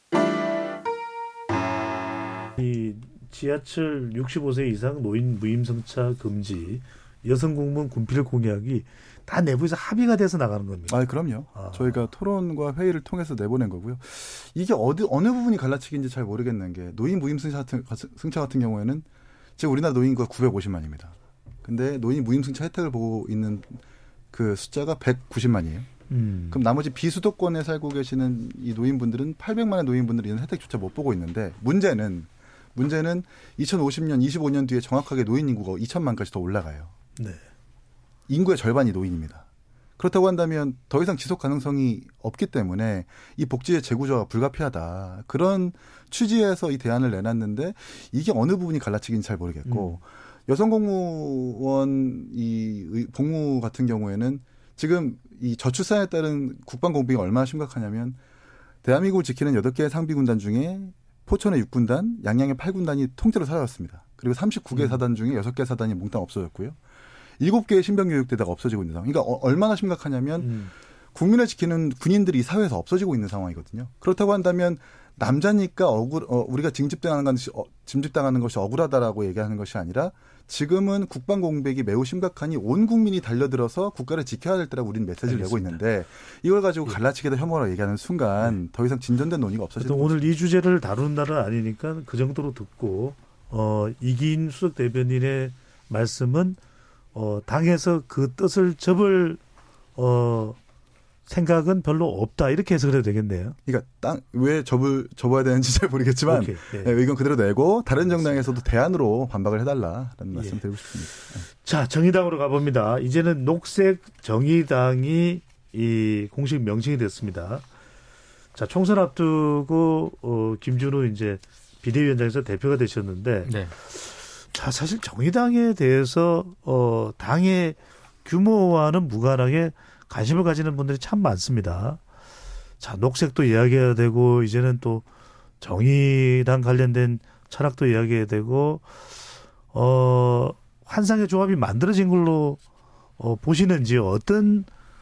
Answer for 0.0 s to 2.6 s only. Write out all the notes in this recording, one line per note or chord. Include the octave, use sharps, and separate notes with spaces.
E3 F3 G3 A3 D4 E4
A#4
F#2 A2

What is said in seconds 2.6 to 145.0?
이 지하철 65세 이상 노인 무임승차 금지 여성 공무원 군필 공약이 다 내부에서 합의가 돼서 나가는 겁니다. 아, 그럼요. 아. 저희가 토론과 회의를 통해서 내보낸 거고요. 이게 어디 어느 부분이 갈라치기인지 잘 모르겠는 게 노인 무임 승차 같은 승차 같은 경우에는 지금 우리나라 노인 거 950만입니다. 근데 노인 무임 승차 혜택을 보고 있는 그 숫자가 190만이에요. 음. 그럼 나머지 비수도권에 살고 계시는 이 노인분들은 800만의 노인분들이 이런 혜택조차 못 보고 있는데 문제는 문제는 2050년, 25년 뒤에 정확하게 노인 인구가 2천만까지 더 올라가요. 네. 인구의 절반이 노인입니다. 그렇다고 한다면 더 이상 지속 가능성이 없기 때문에 이 복지의 재구조가 불가피하다. 그런 취지에서 이 대안을 내놨는데 이게 어느 부분이 갈라치기인지 잘 모르겠고 음. 여성 공무원 이 복무 같은 경우에는 지금 이 저출산에 따른 국방 공백이 얼마나 심각하냐면 대한민국을 지키는 여덟 개의 상비 군단 중에 포천의 6군단, 양양의 8군단이 통째로 사라졌습니다. 그리고 39개 음. 사단 중에 6개 사단이 몽땅 없어졌고요. 7개의 신병교육대대가 없어지고 있는 상황. 그러니까 어, 얼마나 심각하냐면 음. 국민을 지키는 군인들이 이 사회에서 없어지고 있는 상황이거든요. 그렇다고 한다면 남자니까 억울 어, 우리가 징집당하는 것이 어, 징집당하는 것이 억울하다라고 얘기하는 것이 아니라 지금은 국방 공백이 매우 심각하니 온 국민이 달려들어서 국가를 지켜야 될 때라고 우리는 메시지를 알겠습니다. 내고 있는데 이걸 가지고 예. 갈라치기다 혐오라 얘기하는 순간 네. 더 이상 진전된 논의가 없어지는 오늘 이 주제를 다루는 날은 아니니까 그 정도로 듣고 어 이긴 수석 대변인의 말씀은 어 당에서 그 뜻을 접을 어 생각은 별로 없다 이렇게 해석을 해도 되겠네요. 그러니까 땅왜 접을 접어야 되는지 잘 모르겠지만 네. 네, 의견 그대로 내고 다른 정당에서도 대안으로 반박을 해달라라는 예. 말씀 드리고 싶습니다. 네. 자 정의당으로 가봅니다. 이제는 녹색 정의당이 이 공식 명칭이 됐습니다. 자 총선 앞두고 어, 김준우 이제 비대위원장에서 대표가 되셨는데 네. 자 사실 정의당에 대해서 어 당의 규모와는 무관하게 관심을 가지는 분들이 참 많습니다. 자, 녹색도 이야기해야 되고, 이제는 또 정의당 관련된 철학도 이야기해야 되고, 어, 환상의 조합이 만들어진 걸로 어, 보시는지 어떤